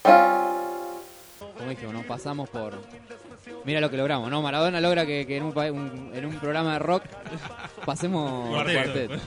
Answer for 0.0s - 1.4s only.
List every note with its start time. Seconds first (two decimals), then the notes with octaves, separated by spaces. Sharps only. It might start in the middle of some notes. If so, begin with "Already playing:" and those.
0.05 G3 C4 C#4 D#4 F4